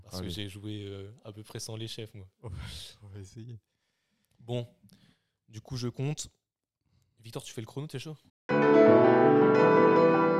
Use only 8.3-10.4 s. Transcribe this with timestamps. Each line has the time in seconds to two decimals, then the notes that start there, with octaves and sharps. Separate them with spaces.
8.49 D2 B4
8.62 A4
8.68 D3
8.74 E4
8.86 B2 E4
9.04 A3 G4
9.23 D3
9.41 G3
9.55 B4
9.59 E3 A4
9.77 B3 B4
9.96 E3 B4
10.14 G3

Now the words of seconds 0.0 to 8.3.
Parce Allez. que j'ai joué euh, à peu près sans les chefs, moi. On va essayer. Bon, du coup, je compte. Victor, tu fais le chrono, t'es chaud?